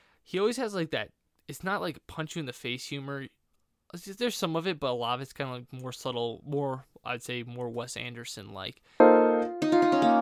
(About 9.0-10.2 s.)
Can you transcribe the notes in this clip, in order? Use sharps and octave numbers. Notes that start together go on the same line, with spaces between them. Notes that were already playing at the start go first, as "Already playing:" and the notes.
Already playing: A#3 D#4 F4 A4 C5
D#4
F4
D#4
C#4
A#3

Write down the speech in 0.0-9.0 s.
he always has like that. It's not like punch you in the face humor. Just- There's some of it, but a lot of it's kind of like more subtle, more I'd say more Wes Anderson like,